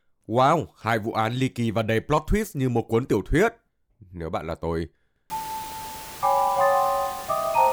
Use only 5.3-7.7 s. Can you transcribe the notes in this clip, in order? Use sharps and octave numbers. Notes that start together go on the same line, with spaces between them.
A5
C#5 G5 G#5 B5 D6
C#5 F#5 G5 C6 D#6 A6
D#5 E5 G5 D6 D#6
C5 G5 A5 A#5 D#7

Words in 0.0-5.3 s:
Wow, hai vụ án ly kỳ và đầy plot twist như một cuốn tiểu thuyết. Nếu bạn là tôi.